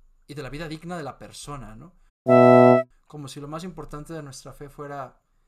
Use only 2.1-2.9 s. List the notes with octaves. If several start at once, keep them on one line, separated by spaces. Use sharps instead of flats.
B2 E5